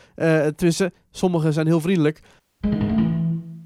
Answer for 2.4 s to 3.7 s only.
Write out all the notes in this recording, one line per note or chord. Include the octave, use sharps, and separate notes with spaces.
G#3
D#3
G#2
A3
E3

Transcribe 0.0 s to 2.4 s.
Eh tenminste, sommigen zijn heel vriendelijk.